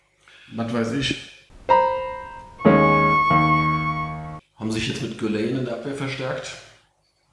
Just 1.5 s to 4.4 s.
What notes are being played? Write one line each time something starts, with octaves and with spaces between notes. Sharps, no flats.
C5 A#5 B5
D#2 G#3 C#4 C#6
D#2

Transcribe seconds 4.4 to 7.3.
Haben sich jetzt mit Gulain in der Abwehr verstärkt.